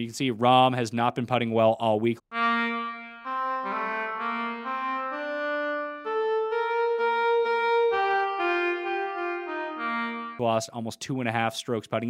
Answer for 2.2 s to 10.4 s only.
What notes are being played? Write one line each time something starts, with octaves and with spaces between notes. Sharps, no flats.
A#3
C4
G3
A3
A#3
C4
D4
A4
A#4
A#4
A#4
G4
F4
G4
F4
D#4
A#3